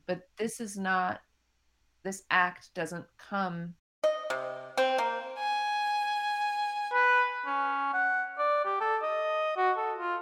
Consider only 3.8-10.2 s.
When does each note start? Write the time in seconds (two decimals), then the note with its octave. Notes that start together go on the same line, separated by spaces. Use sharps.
4.04 D#5
4.30 C3
4.77 C4
4.98 A#3
5.39 G#5
6.93 B4
7.46 C#4
7.93 F#5
8.38 D5
8.65 G4
8.81 A4
9.02 D#5
9.57 F#4
9.77 A4
9.99 F4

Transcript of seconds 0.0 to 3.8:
But this is not, this act doesn't come